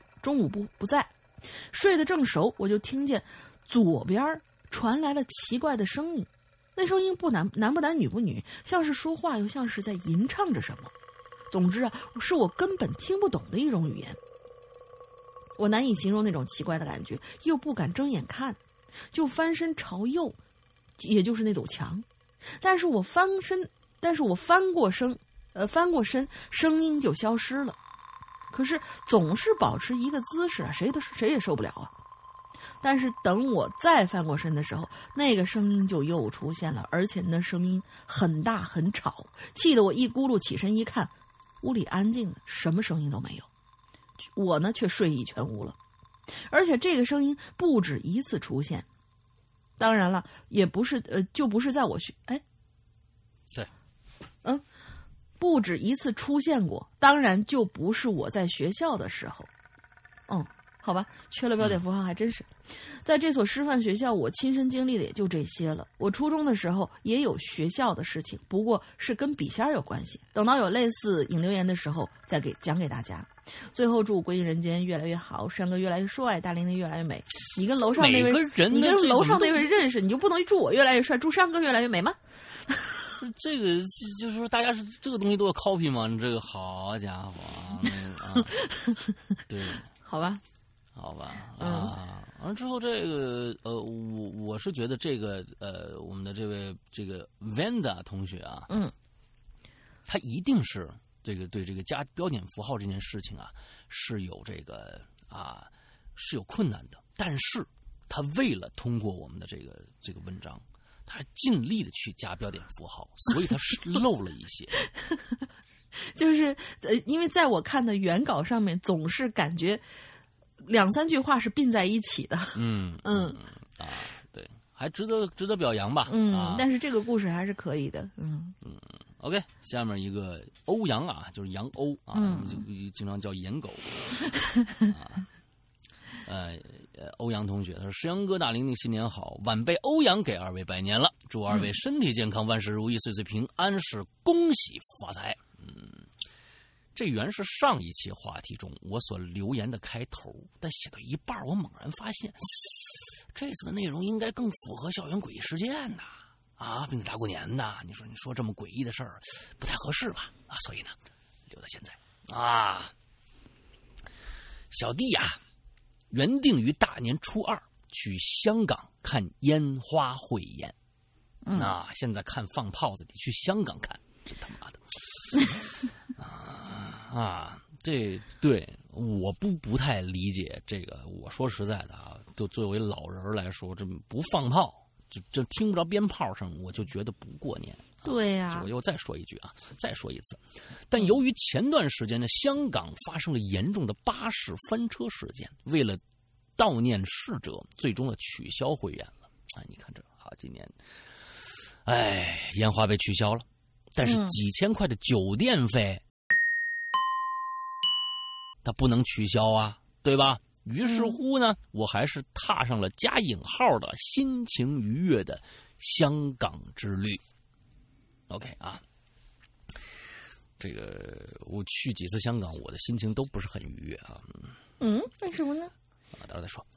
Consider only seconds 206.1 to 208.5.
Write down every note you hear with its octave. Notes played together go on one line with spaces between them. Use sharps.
A#6
C6
F#7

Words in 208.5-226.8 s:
它不能取消啊，对吧？于是乎呢，我还是踏上了加引号的心情愉悦的香港之旅。OK 啊，这个我去几次香港，我的心情都不是很愉悦啊。嗯，为什么呢？啊，待会儿再说。